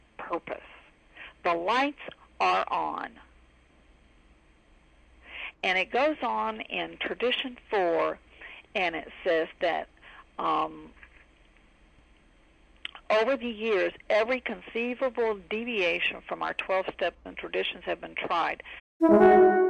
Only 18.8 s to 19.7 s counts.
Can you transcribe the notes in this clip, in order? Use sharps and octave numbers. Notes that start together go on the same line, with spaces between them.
E4
G#3
F#4